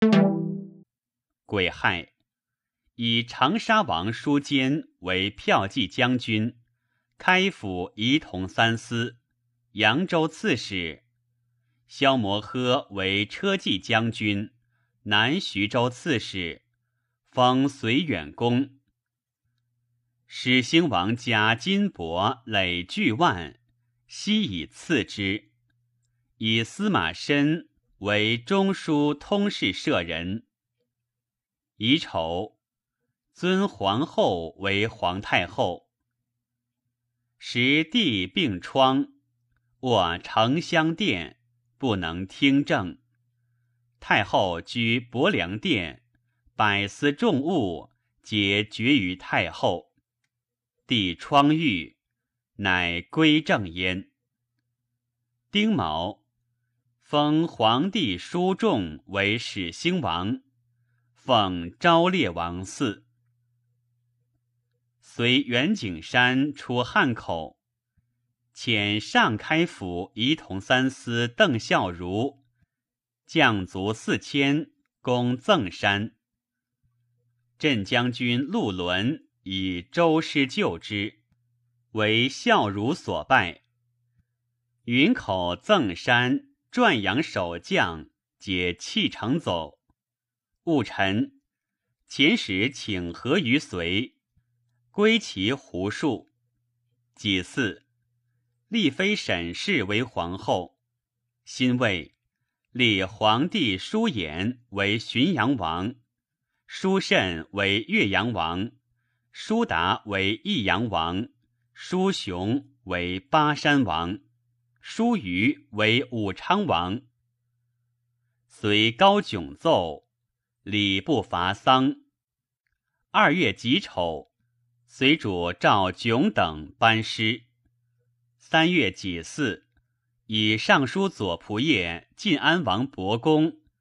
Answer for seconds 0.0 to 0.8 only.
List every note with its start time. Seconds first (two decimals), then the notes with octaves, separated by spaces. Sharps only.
0.02 A3
0.13 E3 G3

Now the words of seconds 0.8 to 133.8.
癸亥，以长沙王叔坚为骠骑将军、开府仪同三司、扬州刺史。萧摩诃为车骑将军，南徐州刺史，封绥远公。始兴王家金帛累巨万，悉以赐之。以司马申为中书通事舍人。乙丑，尊皇后为皇太后。时帝病疮，卧承香殿。不能听政，太后居伯良殿，百司重物皆决于太后。帝疮愈，乃归正焉。丁卯，封皇帝叔仲为始兴王，奉昭烈王嗣。随袁景山出汉口。遣上开府仪同三司邓孝孺将卒四千攻赠山。镇将军陆伦以周师救之，为孝孺所败。云口赠山转阳守将皆弃城走。戊辰，秦使请和于隋，归其胡数。己巳。立妃沈氏为皇后，辛未，立皇帝叔衍为浔阳王，叔慎为岳阳王，叔达为益阳王，叔雄为巴山王，叔虞为武昌王。随高迥奏，礼不伐丧。二月己丑，随主赵炯等班师。三月己巳，以尚书左仆射晋安王伯公